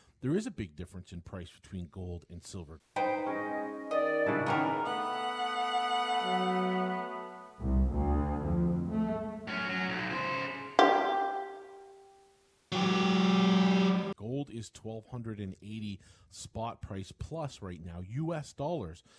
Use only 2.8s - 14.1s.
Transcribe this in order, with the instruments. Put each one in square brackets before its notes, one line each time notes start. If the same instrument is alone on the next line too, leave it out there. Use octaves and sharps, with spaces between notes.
[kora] D#4 [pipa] B4 C5 G5
[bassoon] G#3 [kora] C#4 [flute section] D#5
[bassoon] D#3 [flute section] D5 [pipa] D#5
[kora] C#3 D4 E4
[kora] D#3 A#3 [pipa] B3 C#4 A#4 [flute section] B5
[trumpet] A3 [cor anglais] B3 [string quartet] F#5
[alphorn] F#3
[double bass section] C2
D2
F2
A3
[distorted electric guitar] F#2 C#4
F#3
B1
C#3 C5
[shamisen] G4
[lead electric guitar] F#3 G4